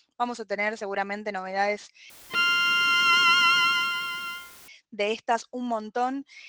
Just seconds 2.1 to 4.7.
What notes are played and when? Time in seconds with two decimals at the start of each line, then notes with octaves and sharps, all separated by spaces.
2.33 C6 F6